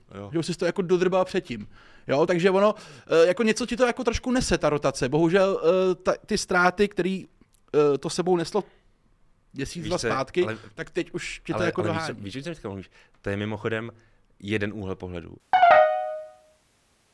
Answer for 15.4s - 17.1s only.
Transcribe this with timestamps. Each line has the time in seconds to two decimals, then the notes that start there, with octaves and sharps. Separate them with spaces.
15.53 F#5
15.62 F5
15.71 D#5 F#5